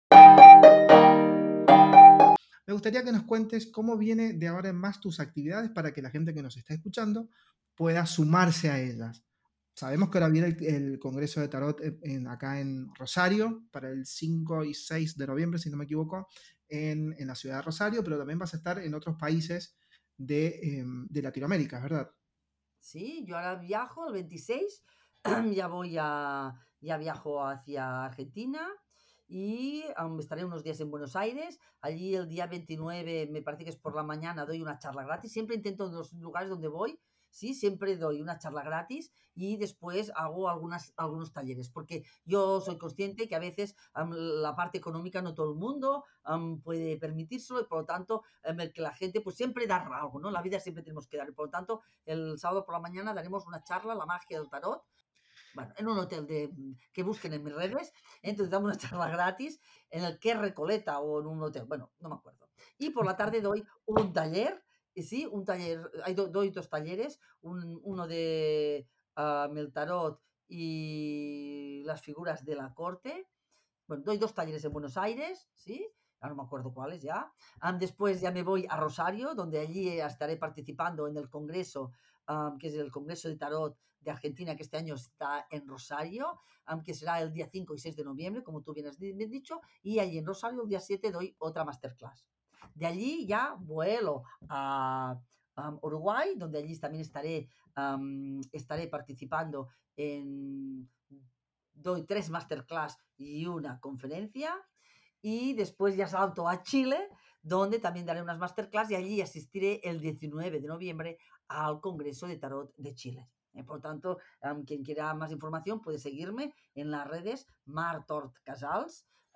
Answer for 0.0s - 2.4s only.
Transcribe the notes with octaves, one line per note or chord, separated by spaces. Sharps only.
D#3 G3 G5
G5
D#5
D#3 G3 A#3 D#5
D#3 G3 F5
G5
G#5